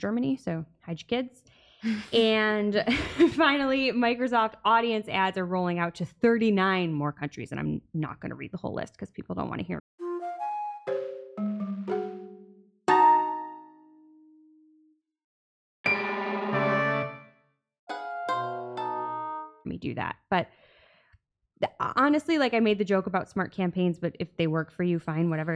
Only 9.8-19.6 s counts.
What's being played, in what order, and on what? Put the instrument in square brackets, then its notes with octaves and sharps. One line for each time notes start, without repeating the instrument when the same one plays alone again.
[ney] F4
F5
G#5
[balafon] G4 C5 C#5
G#3
G3
F#4 G#4 F#5
[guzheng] D#4 [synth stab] F#4 A5 A#5
[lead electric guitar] G3 G#3 [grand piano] D7
[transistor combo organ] C#3 [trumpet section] A3 D5
[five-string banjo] G#4 B4 F#5 [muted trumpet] F5
[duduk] B2 [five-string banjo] C5
[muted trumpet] D#4 [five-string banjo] A4